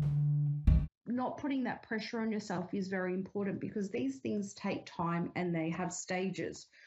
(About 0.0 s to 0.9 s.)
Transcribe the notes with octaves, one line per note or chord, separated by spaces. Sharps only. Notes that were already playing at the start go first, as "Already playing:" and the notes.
Already playing: D3
D#3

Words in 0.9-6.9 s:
not putting that pressure on yourself is very important because these things take time and they have stages.